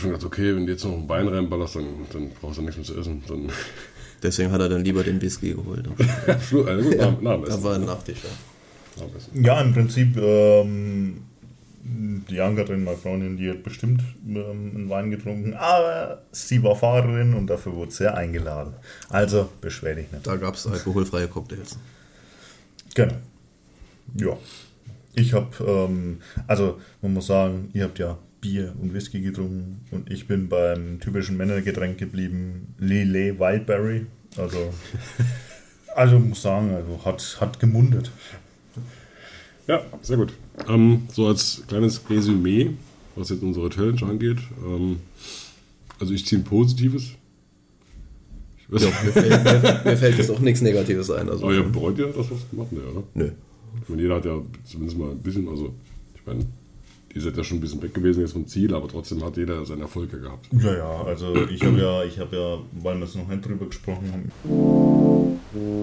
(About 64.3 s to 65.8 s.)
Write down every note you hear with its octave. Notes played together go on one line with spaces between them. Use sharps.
D3 F3 A3 C4
G#2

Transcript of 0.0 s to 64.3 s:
schon gedacht, okay, wenn du jetzt noch einen Wein reinballerst, dann, dann brauchst du nichts mehr zu essen. Dann Deswegen hat er dann lieber den Whisky geholt. Also gut, nach, nach dem Da Essen. war ein Nachtisch, ja. Im Prinzip, ähm, die Angerin, meine Freundin, die hat bestimmt ähm, einen Wein getrunken, aber sie war Fahrerin und dafür wurde sie eingeladen. Also beschwer dich nicht. Da gab es alkoholfreie Cocktails. Genau. Ja. Ich habe, ähm, also man muss sagen, ihr habt ja Bier und Whisky getrunken und ich bin beim typischen Männergetränk geblieben, Lillet Wildberry. Also, also muss sagen, also hat, hat gemundet. Ja, sehr gut. Ähm, so als kleines Resümee, was jetzt unsere Challenge angeht. Ähm, also ich ziehe ein positives. Ich weiß, Ja, mir, fällt, mir, mir fällt jetzt auch nichts Negatives ein. Also, aber ihr bereut ja das, was gemacht habt, oder? Nö. Ich meine, jeder hat ja zumindest mal ein bisschen, also ich meine, ihr seid ja schon ein bisschen weg gewesen jetzt vom Ziel, aber trotzdem hat jeder seine Erfolge gehabt. Ja, ja, also ich habe ja, ich habe ja, weil wir es noch nicht drüber gesprochen haben,